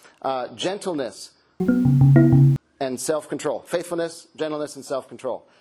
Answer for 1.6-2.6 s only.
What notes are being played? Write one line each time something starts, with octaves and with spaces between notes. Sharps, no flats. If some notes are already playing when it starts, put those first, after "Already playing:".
Already playing: F#3 F#4
B3
C#3
C#3
B3 E4
C#3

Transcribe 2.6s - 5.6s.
and self control. Faithfulness, gentleness, and self control.